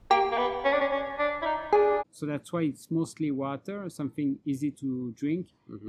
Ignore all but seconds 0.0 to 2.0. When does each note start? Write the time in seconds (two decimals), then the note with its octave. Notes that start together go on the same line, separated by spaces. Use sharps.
0.10 A#3 G4
0.31 A#3
0.38 B3
0.64 C#4
0.73 D4
0.81 C#4
0.91 C#4
1.19 D4
1.42 E4
1.45 D#4
1.73 D4 G#4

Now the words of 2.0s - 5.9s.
So that's why it's mostly water, something easy to drink, mm-hmm.